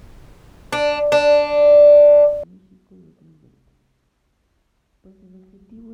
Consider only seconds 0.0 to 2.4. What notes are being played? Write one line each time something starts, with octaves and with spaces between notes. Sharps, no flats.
D4
D4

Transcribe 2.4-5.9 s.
México 2020. Pues el objetivo